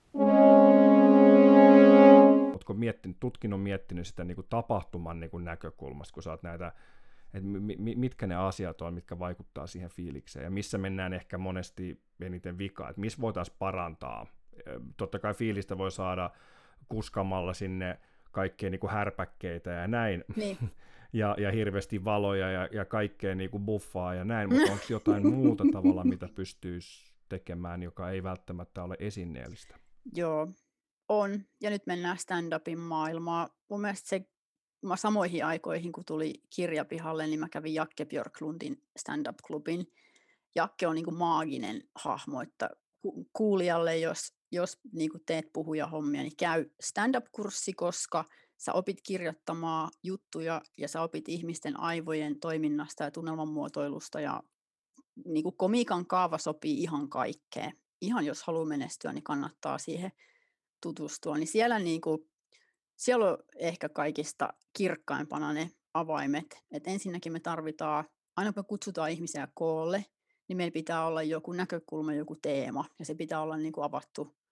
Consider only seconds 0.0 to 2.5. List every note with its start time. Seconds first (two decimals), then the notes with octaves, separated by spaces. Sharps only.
0.17 G#3 C4 C#4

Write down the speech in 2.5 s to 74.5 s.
Oletko miettinyt, tutkinut miettinyt sitä niin kuin tapahtuman niin kuin näkökulmasta, kun saat näitä, että mitkä ne asiat on, mitkä vaikuttaa siihen fiilikseen, ja missä mennään ehkä monesti eniten vikaa, että missä voitaisiin parantaa. Totta kai fiilistä voi saada kuskamalla sinne kaikkea niin kuin härpäkkeitä ja näin, niin. ja, ja hirveästi valoja ja, ja kaikkea niin kuin buffaa ja näin, mutta onko jotain muuta tavalla, mitä pystyisi tekemään, joka ei välttämättä ole esineellistä? Joo, on. Ja nyt mennään stand-upin maailmaa. Mun mielestä se, mä samoihin aikoihin, kun tuli kirjapihalle, niin mä kävin Jakke Björklundin stand-up-klubin. Jakke on niin kuin maaginen hahmo, että kuulijalle, jos jos niin kuin teet puhujahommia, niin käy stand-up-kurssi, koska sä opit kirjoittamaan juttuja ja sä opit ihmisten aivojen toiminnasta ja tunnelmanmuotoilusta ja niin kuin komiikan kaava sopii ihan kaikkeen. Ihan jos haluaa menestyä, niin kannattaa siihen tutustua. Niin siellä, niin kuin, siellä on ehkä kaikista kirkkaimpana ne avaimet. Et ensinnäkin me tarvitaan, aina kun me kutsutaan ihmisiä koolle, niin meillä pitää olla joku näkökulma, joku teema, ja se pitää olla niin kuin avattu